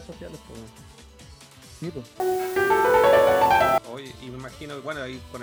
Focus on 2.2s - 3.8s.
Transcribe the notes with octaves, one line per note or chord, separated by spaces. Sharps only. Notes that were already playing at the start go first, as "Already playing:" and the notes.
Already playing: F#4
G4
A4
B4
A4
C#5
D5
F#5
A5
G5
E5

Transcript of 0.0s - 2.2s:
sociales. pues. Sí, pues.